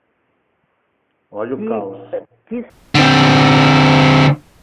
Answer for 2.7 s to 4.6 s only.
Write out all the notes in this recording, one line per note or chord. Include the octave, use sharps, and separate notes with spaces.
D3 C4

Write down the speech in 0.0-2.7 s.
Olha o que, caos. Que